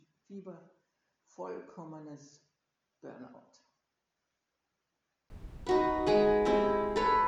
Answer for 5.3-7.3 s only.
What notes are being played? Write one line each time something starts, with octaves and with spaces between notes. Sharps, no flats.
D#4 F#4 B4
G#3 G#4 B4
G#3 C4 E4 G4
A4 B4 C#5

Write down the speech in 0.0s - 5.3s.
Fieber, vollkommenes Burnout.